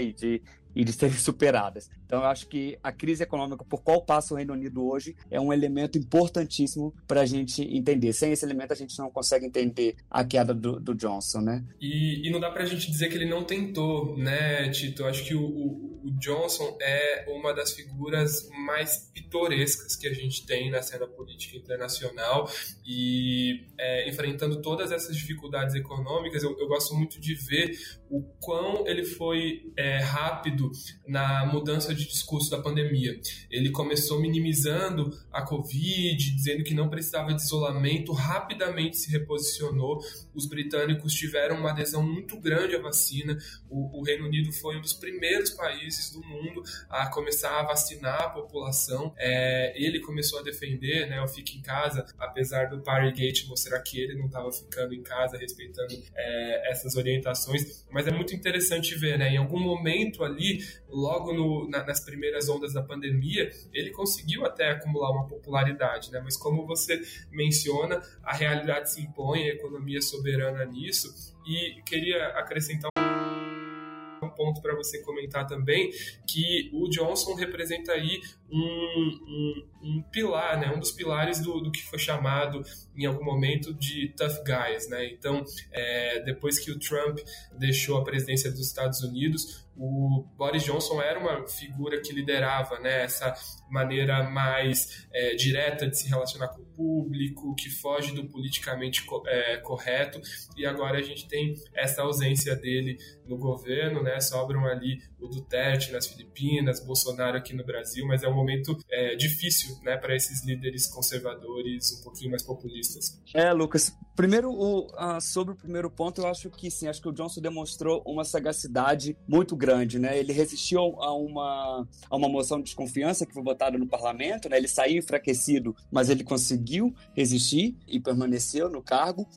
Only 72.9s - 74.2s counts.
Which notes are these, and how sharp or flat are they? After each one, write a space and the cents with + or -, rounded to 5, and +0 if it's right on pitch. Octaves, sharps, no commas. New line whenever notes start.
D#3 -5 E4 +0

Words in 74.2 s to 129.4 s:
um ponto para você comentar também, que o Johnson representa aí um, um, um pilar, né? um dos pilares do, do, que foi chamado em algum momento de tough guys. Né? Então, é, depois que o Trump deixou a presidência dos Estados Unidos, o Boris Johnson era uma figura que liderava né, essa maneira mais é, direta de se relacionar com o público, que foge do politicamente co é, correto, e agora a gente tem essa ausência dele no governo, né? Sobram ali o Duterte nas Filipinas, Bolsonaro aqui no Brasil, mas é um momento é, difícil, né, para esses líderes conservadores um pouquinho mais populistas. É, Lucas. Primeiro, o, uh, sobre o primeiro ponto, eu acho que sim, acho que o Johnson demonstrou uma sagacidade muito grande, né? Ele resistiu a uma, a uma moção de desconfiança que foi votada no parlamento, né? Ele saiu enfraquecido, mas ele conseguiu resistir e permaneceu no cargo.